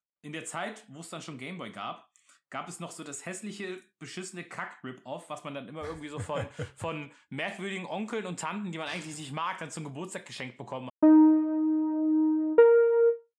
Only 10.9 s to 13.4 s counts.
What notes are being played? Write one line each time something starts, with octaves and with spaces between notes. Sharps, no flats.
D#4
A#4